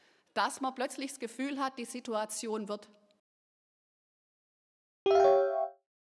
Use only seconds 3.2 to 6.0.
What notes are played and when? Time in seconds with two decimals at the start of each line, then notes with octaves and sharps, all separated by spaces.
5.06 G4
5.11 E5
5.15 F5
5.20 G5
5.24 C#5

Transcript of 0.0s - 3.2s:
dass man plötzlich das Gefühl hat, die Situation wird